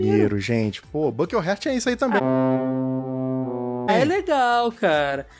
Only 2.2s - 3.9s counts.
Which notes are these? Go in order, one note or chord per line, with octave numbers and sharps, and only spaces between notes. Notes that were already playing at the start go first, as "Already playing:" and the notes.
Already playing: C3
C3
C3
B2